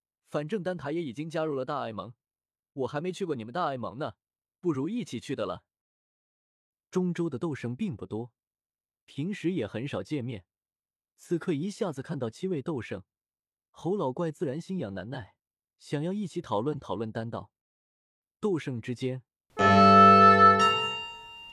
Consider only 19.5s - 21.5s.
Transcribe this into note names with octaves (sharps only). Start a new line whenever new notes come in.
G2 A4
A#5